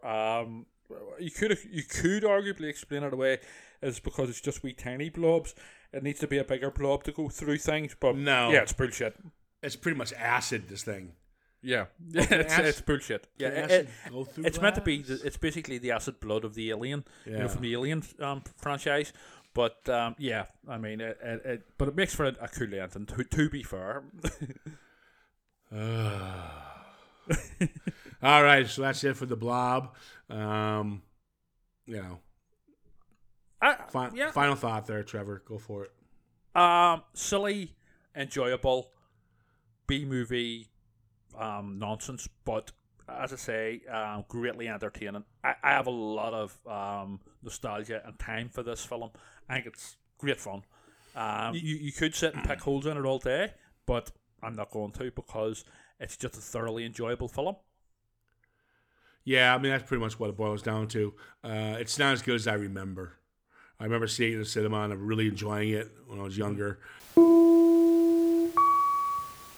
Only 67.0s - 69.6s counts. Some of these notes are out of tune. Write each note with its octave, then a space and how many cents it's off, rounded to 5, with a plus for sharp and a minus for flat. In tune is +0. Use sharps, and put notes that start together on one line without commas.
E4 +25
C#6 +35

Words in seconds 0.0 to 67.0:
Um, you could you could arguably explain it away as because it's just wee tiny blobs. It needs to be a bigger blob to go through things, but No. yeah, it's bullshit. It's pretty much acid. This thing. Yeah, it's, acid- it's bullshit. Yeah, it- acid it- go through it's meant to be. It's basically the acid blood of the alien, you Yeah. know, from the Alien um, franchise. But um, yeah, I mean, it, it, it, but it makes for a, a cool ending. To, to be fair, All right, so that's it for the blob. Um, you know, I, Fi- yeah. Final thought there, Trevor. Go for it. Um, silly, enjoyable, B movie, um, nonsense, but as I say, um, greatly entertaining. I, I have a lot of um, nostalgia and time for this film. I think it's great fun. Um, you, you could sit and pick holes in it all day, but I'm not going to because it's just a thoroughly enjoyable film. Yeah, I mean that's pretty much what it boils down to. Uh, it's not as good as I remember. I remember seeing it in the cinema and really enjoying it when I was younger.